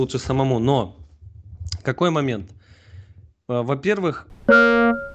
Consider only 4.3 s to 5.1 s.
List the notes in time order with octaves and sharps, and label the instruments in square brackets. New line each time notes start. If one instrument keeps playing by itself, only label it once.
[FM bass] A#3 [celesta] C#5 F6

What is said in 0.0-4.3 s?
лучше самому. Но какой момент? Э, во-первых,